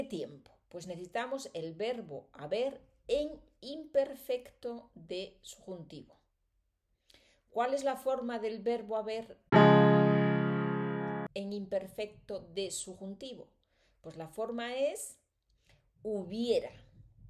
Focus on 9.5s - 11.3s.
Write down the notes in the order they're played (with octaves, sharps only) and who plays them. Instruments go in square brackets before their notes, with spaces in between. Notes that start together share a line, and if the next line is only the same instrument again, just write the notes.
[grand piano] C#3 F3 G#3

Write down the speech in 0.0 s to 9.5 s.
tiempo? Pues necesitamos el verbo haber en imperfecto de subjuntivo. ¿Cuál es la forma del verbo haber